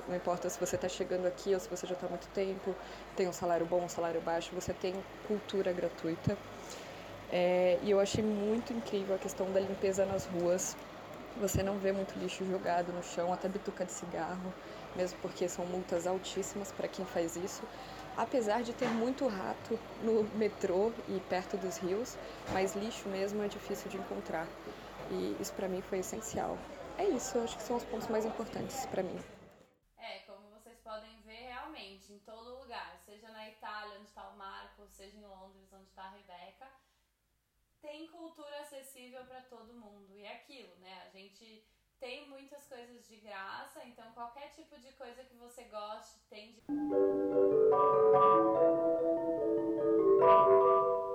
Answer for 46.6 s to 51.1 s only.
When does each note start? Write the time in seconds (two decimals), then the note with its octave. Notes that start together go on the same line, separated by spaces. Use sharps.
46.69 D4
46.90 G4 B4 D5
47.11 D4
47.31 G4 B4 D5
47.51 A4
47.72 C#5 F#5 B5 D6
47.93 A4
48.13 C#5 F#5 B5 D6
48.34 E4
48.55 B4 E5
48.75 E4
48.96 B4 E5
49.17 E4
49.37 A4 D5
49.57 E4
49.78 A4 D5
49.99 G4
50.19 B4 E5 B5 D6
50.41 G4
50.60 B4 E5 B5 D6
50.82 B4